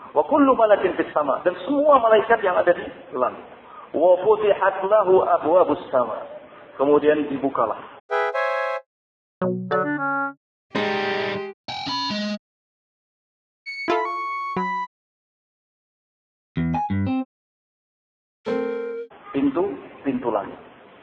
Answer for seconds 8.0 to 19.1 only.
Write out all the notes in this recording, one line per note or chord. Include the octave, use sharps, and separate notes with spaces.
G#4 B4 E5 G5
C5 C#5 E5 G#5
B2 F#3
D3 F#3 F#4 D5
D4
C#4
G3 G#3 D#4 G4
F#5 G5
C#4 B5
G#3
C#7
E4 F4 A4 B5
C#6
F#3 B5
E2
G#5
G2
C4
A3 C4 A#4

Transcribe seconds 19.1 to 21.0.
pintu pintu langit.